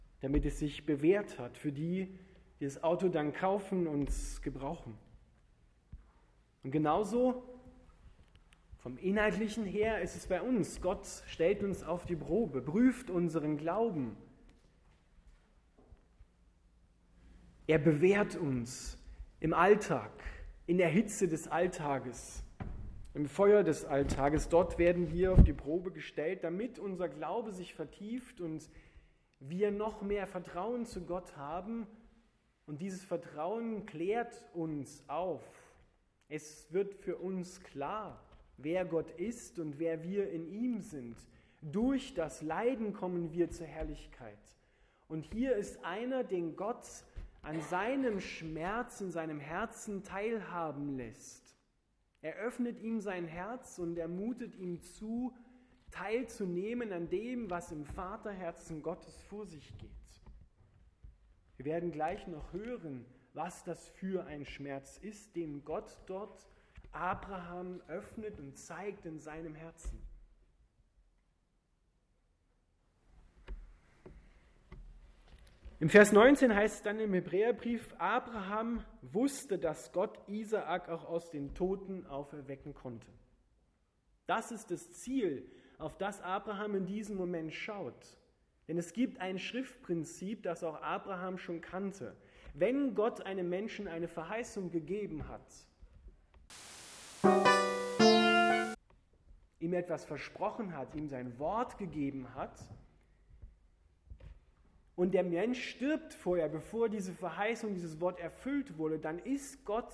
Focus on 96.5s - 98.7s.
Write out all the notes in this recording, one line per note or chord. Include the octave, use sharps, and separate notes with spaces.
G3 F#4 D#5
B4 D5
A3 F4
F#5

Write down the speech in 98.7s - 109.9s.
ihm etwas versprochen hat, ihm sein Wort gegeben hat, und der Mensch stirbt vorher, bevor diese Verheißung, dieses Wort erfüllt wurde, dann ist Gott